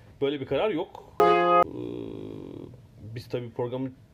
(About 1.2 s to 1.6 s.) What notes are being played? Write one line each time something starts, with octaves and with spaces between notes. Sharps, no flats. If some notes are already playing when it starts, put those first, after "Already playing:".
Already playing: F3 G#4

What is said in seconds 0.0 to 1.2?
böyle bir karar yok.